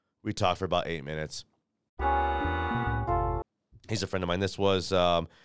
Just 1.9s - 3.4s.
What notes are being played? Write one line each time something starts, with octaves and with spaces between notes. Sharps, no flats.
C#2 A#2 B3 C#4 G4 F#5
E2 D4
B2 A#3
C2 A2 C#4
G1 E2 B2 F4 A4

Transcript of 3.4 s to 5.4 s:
He's a friend of mine. This was um,